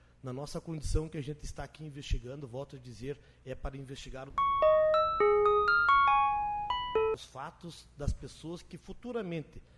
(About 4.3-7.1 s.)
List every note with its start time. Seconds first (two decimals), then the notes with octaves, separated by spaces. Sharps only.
4.38 C#6
4.62 D#5
4.94 E6
5.20 G#4
5.46 D#6
5.68 F6
5.89 C#6
6.08 G#5
6.70 B5
6.95 A4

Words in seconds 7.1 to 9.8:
os fatos das pessoas que futuramente